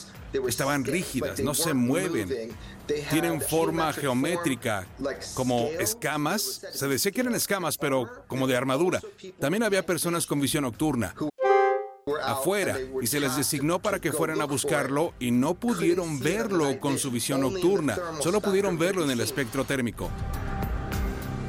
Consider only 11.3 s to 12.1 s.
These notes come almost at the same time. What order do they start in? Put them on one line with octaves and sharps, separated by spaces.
C5 G4 G#4